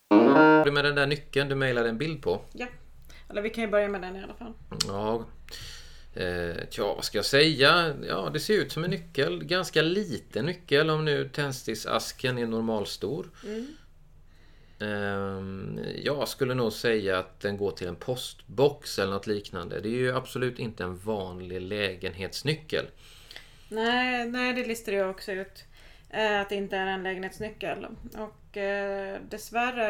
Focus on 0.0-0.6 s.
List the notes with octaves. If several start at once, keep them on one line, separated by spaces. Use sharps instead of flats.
G#2
A#2
C#3
D#3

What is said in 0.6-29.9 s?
du med den där nyckeln du mejlade en bild på? Ja. Eller vi kan ju börja med den i alla fall. Ja. Eh, tja, vad ska jag säga? Ja, det ser ut som en nyckel. Ganska liten nyckel om nu tändsticksasken är normalstor. Mm. Eh, jag skulle nog säga att den går till en postbox eller något liknande. Det är ju absolut inte en vanlig lägenhetsnyckel. Nej, nej det listar jag också ut. Eh, att det inte är en lägenhetsnyckel. Och eh, dessvärre är